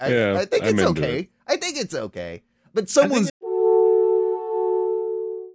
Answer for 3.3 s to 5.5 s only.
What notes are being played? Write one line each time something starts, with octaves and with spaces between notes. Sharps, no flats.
F#4 A4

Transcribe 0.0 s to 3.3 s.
I, Yeah, I think I'm it's okay. it. I think it's okay. But someone's